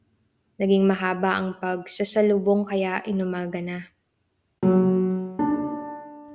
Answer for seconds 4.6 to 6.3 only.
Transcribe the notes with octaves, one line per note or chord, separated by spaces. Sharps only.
F#3
D4